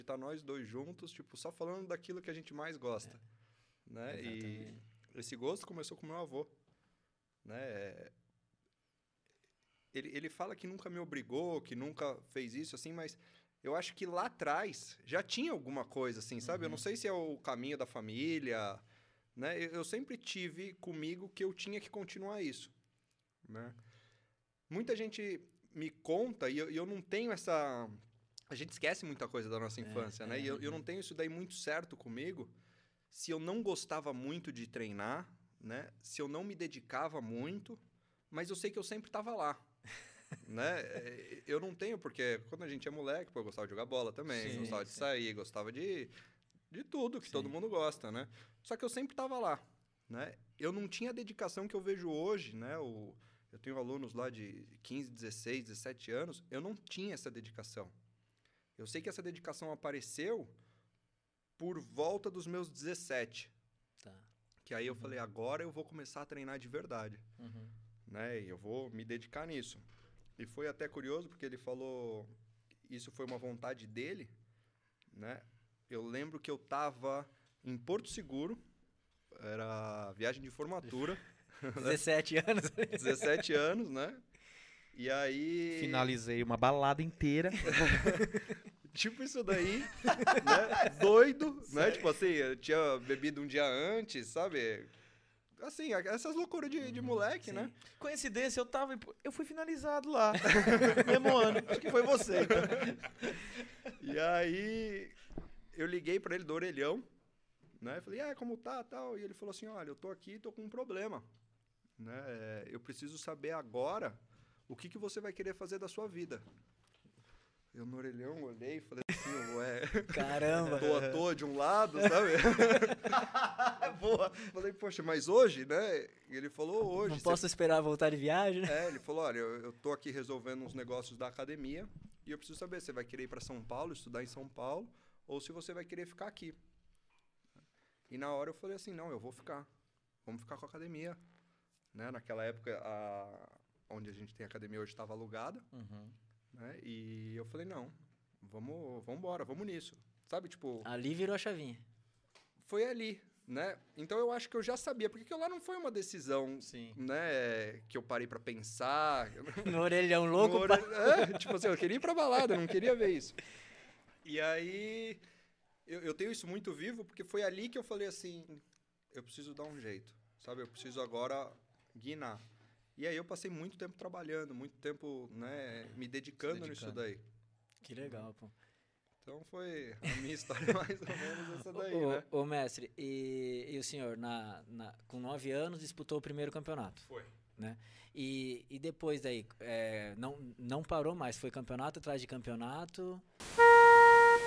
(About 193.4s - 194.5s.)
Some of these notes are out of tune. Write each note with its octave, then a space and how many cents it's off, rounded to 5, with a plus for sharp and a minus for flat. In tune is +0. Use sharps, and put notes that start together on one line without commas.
A#4 +10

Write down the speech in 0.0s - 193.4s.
estar nós dois juntos, tipo, só falando daquilo que a gente mais gosta, né? E esse gosto começou com meu avô, né? É, Ele, ele fala que nunca me obrigou, que nunca fez isso, assim, mas eu acho que lá atrás já tinha alguma coisa, assim, sabe? Eu não sei se é o caminho da família, né? Eu, eu sempre tive comigo que eu tinha que continuar isso, né? Muita gente me conta, e eu, eu não tenho essa... A gente esquece muita coisa da nossa infância, né? é. E eu, eu não tenho isso daí muito certo comigo. Se eu não gostava muito de treinar, né? Se eu não me dedicava muito, mas eu sei que eu sempre estava lá. né? É, Eu não tenho, porque quando a gente é moleque, pô, eu gostava de jogar bola também, Sim, gostava de sim. sair, gostava de, de tudo que Sim. todo mundo gosta, né? Só que eu sempre estava lá, né? Eu não tinha a dedicação que eu vejo hoje, né? O, eu tenho alunos lá de 15, 16, 17 anos, eu não tinha essa dedicação. Eu sei que essa dedicação apareceu por volta dos meus 17. Tá. Que aí eu falei, agora eu vou começar a treinar de verdade, Uhum. né? E eu vou me dedicar nisso. E foi até curioso porque ele falou, isso foi uma vontade dele, né? Eu lembro que eu tava em Porto Seguro, era viagem de formatura, 17 anos. 17 anos, né? E aí Finalizei uma balada inteira. Tipo isso daí, né? Doido, né? Tipo assim, eu tinha bebido um dia antes, sabe? Assim, essas loucuras de, de moleque, né? Coincidência, eu tava. Eu fui finalizado lá. Mesmo ano. Acho que foi você. então. E aí eu liguei pra ele do orelhão, né? Falei, ah, como tá, tal? E ele falou assim, olha, eu tô aqui, tô com um problema, né? É, Eu preciso saber agora o que, que você vai querer fazer da sua vida. Eu no orelhão olhei e falei assim, ué, Caramba. tô à toa de um lado, sabe? Boa. Falei, poxa, mas hoje, né? Ele falou hoje. Não você- posso esperar voltar de viagem, né? É, ele falou, olha, eu, eu tô aqui resolvendo uns negócios da academia e eu preciso saber você vai querer ir para São Paulo, estudar em São Paulo, ou se você vai querer ficar aqui. E na hora eu falei assim, não, eu vou ficar. Vamos ficar com a academia. Né? Naquela época, a... onde a gente tem academia hoje estava alugada, Uhum. né? E eu falei, não, vamos, vamos embora, vamos nisso. Sabe, tipo, Ali virou a chavinha. foi ali, né? Então eu acho que eu já sabia, porque lá não foi uma decisão, Sim. né, que eu parei para pensar. No orelhão louco. No pá. ore- É, tipo assim, eu queria ir pra balada, não queria ver isso. E aí, eu, eu tenho isso muito vivo, porque foi ali que eu falei assim, eu preciso dar um jeito, sabe? Eu preciso agora guinar. E aí eu passei muito tempo trabalhando, muito tempo, né, me dedicando, Se nisso dedicando. daí. Que legal, pô. Então foi a minha história mais ou menos essa daí, ô, né? ô, mestre, e, e o senhor, na, na- com nove anos, disputou o primeiro campeonato, Foi. né? E, e depois daí, é, não, não parou mais? Foi campeonato atrás de campeonato?